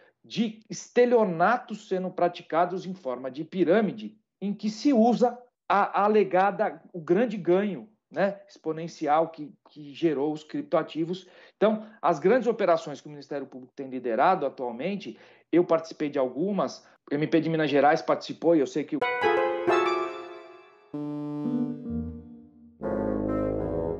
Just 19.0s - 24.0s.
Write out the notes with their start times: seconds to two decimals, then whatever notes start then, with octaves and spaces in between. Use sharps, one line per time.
19.02 B4 F#5
19.22 F4 G#4 A4 G#5 B5
19.37 C5
19.67 F4 F#4 G#4 E5 A5 E6
19.86 D6
20.94 D3
21.45 A#3 B3
21.86 E2 A#3
22.82 G#1 A2 C#3 F3
23.28 C4
23.58 E2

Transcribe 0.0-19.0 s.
de estelionatos sendo praticados em forma de pirâmide, em que se usa a, a alegada, o grande ganho né, exponencial que, que gerou os criptoativos. Então, as grandes operações que o Ministério Público tem liderado atualmente, eu participei de algumas, o MP de Minas Gerais participou, e eu sei que o